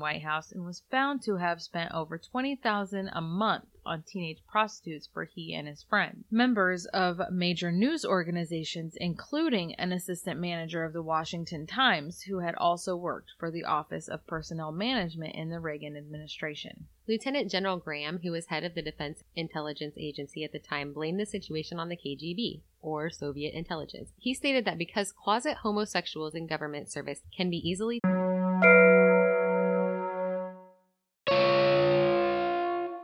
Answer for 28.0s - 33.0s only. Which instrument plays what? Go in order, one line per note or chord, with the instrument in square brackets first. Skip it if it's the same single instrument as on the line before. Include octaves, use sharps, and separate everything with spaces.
[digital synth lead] F#3
[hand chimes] B4 E5 [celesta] F6 C7 D7
[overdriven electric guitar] F4 C#5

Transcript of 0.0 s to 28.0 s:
White House and was found to have spent over 20,000 a month on teenage prostitutes for he and his friends. Members of major news organizations, including an assistant manager of the Washington Times, who had also worked for the Office of Personnel Management in the Reagan administration. Lieutenant General Graham, who was head of the Defense Intelligence Agency at the time, blamed the situation on the KGB, or Soviet intelligence. He stated that because closet homosexuals in government service can be easily